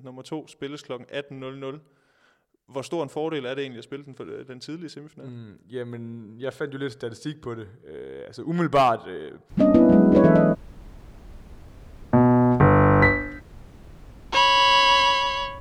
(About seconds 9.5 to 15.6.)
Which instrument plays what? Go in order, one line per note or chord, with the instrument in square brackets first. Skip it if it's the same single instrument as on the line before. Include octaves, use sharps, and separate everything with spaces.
[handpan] G3 A#3 B3 C#4 D4 D#5
B3 E4 B4
F#3 G#3
D4 E4 B4 C#5
E3 A4 E5
D#5
[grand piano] B2
G1
B6
[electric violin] C#5 B5